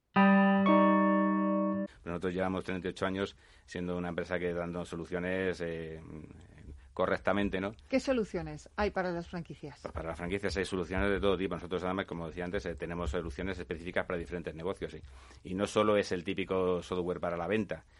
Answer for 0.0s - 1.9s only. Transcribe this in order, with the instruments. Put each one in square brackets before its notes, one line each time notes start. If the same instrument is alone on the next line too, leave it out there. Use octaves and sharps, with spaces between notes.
[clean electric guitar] G3 [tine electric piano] G5 B5 D#6
[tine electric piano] D#4 D5 C#6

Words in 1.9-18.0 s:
Pero nosotros llevamos 38 años siendo una empresa que dando soluciones eh, correctamente, ¿no? ¿Qué soluciones hay para las franquicias? Pues para las franquicias hay soluciones de todo tipo. Nosotros, además, como decía antes, eh, tenemos soluciones específicas para diferentes negocios. ¿sí? Y no solo es el típico software para la venta.